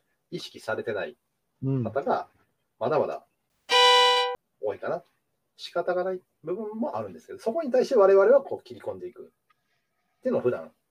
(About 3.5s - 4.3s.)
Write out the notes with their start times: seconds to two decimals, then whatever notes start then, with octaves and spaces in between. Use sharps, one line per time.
3.70 B4 G5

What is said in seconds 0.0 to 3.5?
意識されてない方がまだまだ